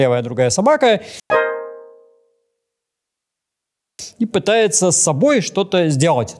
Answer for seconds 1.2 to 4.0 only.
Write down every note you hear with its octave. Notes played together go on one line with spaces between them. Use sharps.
A#4 C5 D#5 G#5